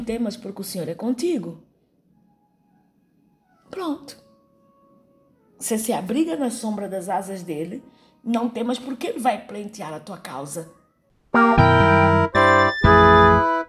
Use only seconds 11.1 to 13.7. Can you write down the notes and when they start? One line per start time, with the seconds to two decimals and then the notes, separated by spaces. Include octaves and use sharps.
11.34 A#3 G4 A#4
11.58 F#2 B2 D#3 E4 A#4 G5
11.79 F#2 D#3 G3
12.35 G2 E4 G4 C5 D5 A6
12.84 A1 F2 A3 E4 G#4 B4